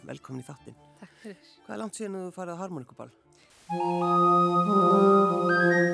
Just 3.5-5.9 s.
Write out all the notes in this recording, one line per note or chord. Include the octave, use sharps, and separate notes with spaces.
F3 G#5
A#5
G#5
D#6
G#3 D#6
G3
F3
G3
F3 D#6
D#6
F3
G6
F3 G#6
A#6
F3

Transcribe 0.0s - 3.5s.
Velkomin í þáttinn. Takk fyrir. Hvað er langt síðan þú farið á harmonikubal?